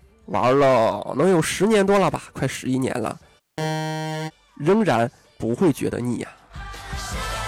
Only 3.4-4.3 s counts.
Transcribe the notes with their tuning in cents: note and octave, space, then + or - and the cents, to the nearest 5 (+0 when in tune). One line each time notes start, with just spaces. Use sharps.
D#3 +10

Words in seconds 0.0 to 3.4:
玩了能有十年多了吧，快十一年了，